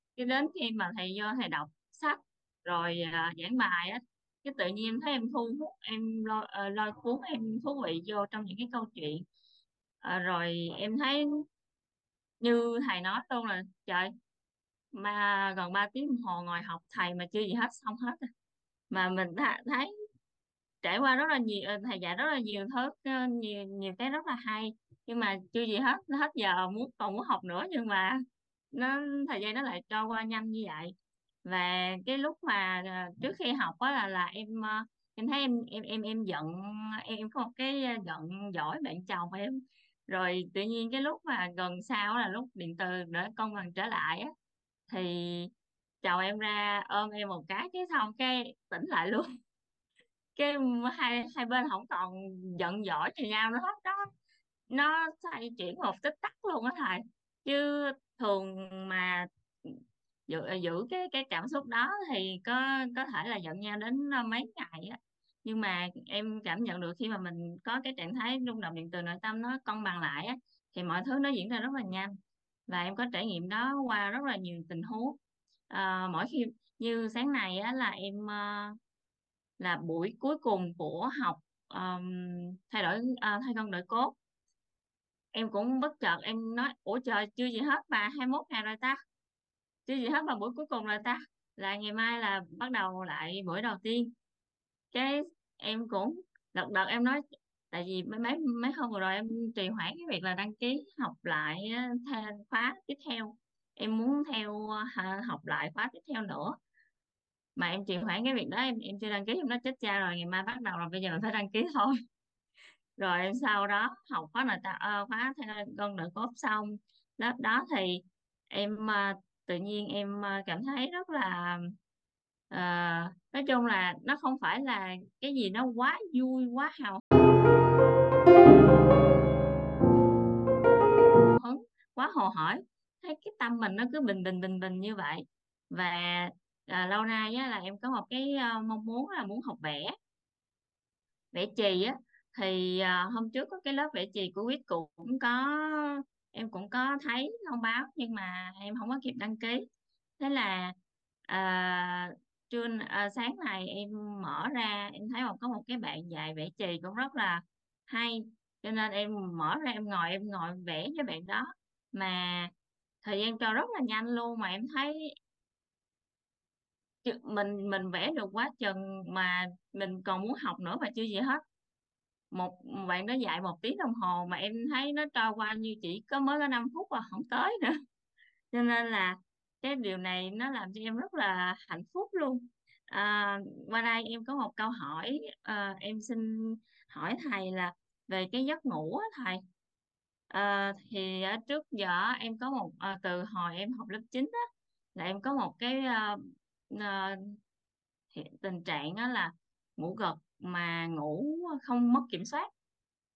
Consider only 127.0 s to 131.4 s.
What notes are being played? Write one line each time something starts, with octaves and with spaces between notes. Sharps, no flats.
F2 C3 F3 G#4
A#4
C5
C5
F4
G4
C#2 C3 D#3 G3 G#4
C5
C#5
A#2 F3 C4
C5
A#4
G#4
A#4
A#2 F3 A#3 A#4